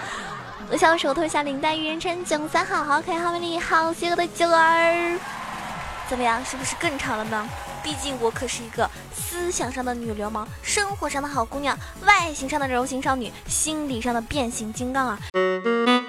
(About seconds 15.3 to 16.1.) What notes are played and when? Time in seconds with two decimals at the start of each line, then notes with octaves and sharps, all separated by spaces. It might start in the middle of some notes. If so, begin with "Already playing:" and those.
15.35 F#3
15.65 A#3
15.86 B3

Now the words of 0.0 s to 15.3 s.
我小的时候特别像林黛玉。人称囧三好，好可爱，好美丽，好邪恶的九儿。怎么样，是不是更长了呢？毕竟我可是一个思想上的女流氓，生活上的好姑娘，外形上的柔情少女，心理上的变形金刚啊！